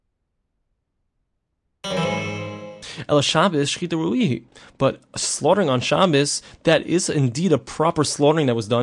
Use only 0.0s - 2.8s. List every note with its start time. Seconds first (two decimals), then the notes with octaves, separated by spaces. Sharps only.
1.84 G3
1.91 F#2
1.97 E3
2.03 G#2